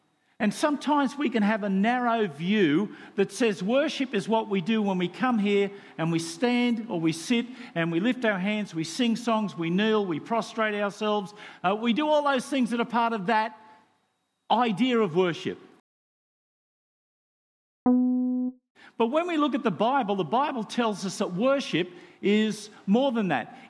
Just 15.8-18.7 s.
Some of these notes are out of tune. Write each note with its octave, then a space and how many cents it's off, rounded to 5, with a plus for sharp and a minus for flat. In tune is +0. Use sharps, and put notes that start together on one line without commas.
B3 +30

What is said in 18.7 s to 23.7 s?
But when we look at the Bible, the Bible tells us that worship is more than that.